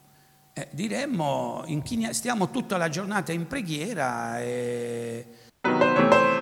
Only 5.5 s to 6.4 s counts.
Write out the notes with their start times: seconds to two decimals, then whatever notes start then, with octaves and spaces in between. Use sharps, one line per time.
5.64 C3 D#3 F#3 B3 B4
5.81 C5
5.96 C3 E3 A3 C4 C#5
6.12 C5